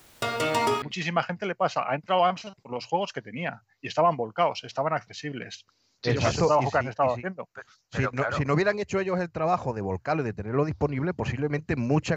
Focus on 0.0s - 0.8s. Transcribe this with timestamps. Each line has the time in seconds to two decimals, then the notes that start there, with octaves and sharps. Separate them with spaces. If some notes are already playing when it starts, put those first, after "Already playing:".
0.22 A#3
0.40 D#3
0.55 A#3
0.67 G#4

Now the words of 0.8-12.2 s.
muchísima gente le pasa, ha entrado a Amstrad por los juegos que tenía y estaban volcados, estaban accesibles. Si, no, hubieran hecho ellos el trabajo de volcarlo y de tenerlo disponible, posiblemente mucha